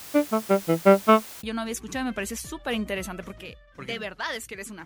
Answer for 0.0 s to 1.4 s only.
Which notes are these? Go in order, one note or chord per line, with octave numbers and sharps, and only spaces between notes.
D4
A3
G3
E3
G3
A3